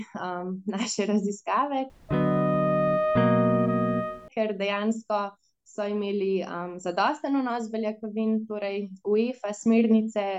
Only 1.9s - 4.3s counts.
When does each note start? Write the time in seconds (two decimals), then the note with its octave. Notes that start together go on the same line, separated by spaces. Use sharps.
2.11 D3 F#3 B3 D#5
3.15 B2 F#3 A#3
3.68 D#5